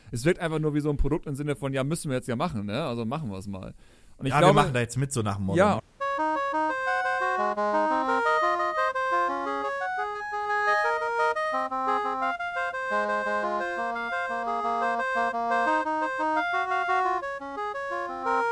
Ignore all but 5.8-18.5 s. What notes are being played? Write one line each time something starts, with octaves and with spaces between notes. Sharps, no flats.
C#5
D#4
C#5
D#4
C5
F#5
C5
F#4
G#3
G#3
D#4
C4
A#4
D#5
F4
D#5
C5
C5
F4
C#4
G#4
C#5
F#5
G#4
G#5
G#4
G#5
D#5
A#4
A#4
D#5
D#5
C4
C4
G#4
C4
F5
F5
C5
C5
G#3
C5
G#3
F4
C5
A#3
F5
C5
A#3
G#4
A#3
C5
C5
A#3
A#3
C5
D#4
D#4
C5
D#4
F5
F#4
F5
F#4
F4
C#5
C#4
G#4
C#5
F4
C4
A#4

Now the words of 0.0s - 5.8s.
Es wirkt einfach nur wie so ein Produkt im Sinne von, ja, müssen wir jetzt ja machen, ne? Also machen wir es mal. Und ich ja, glaube, wir machen da jetzt mit so nach dem Motto. ja, ne?